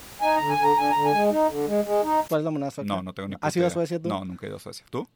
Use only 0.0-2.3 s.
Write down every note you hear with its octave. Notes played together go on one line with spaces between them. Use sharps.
D#4 G#5
D3 A#5
G#5
D3
A#5
D3 G#5
D3 A#5
G#5
G#3
D#4
D3
G#3
G#3
D#4